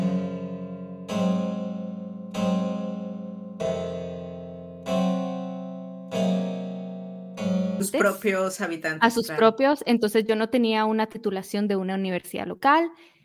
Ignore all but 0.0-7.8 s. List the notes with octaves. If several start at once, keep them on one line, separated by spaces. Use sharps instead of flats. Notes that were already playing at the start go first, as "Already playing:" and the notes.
Already playing: F#2 C#3 F3
G#2 F#3 C4 D#4 G#4
G#2 F#3 C4 D#4 G#4
F2 C3 D#3
C3 F#3 C4 F#4
C3 F#3 A#3 D#4 G#4
G#2 F#3 C#4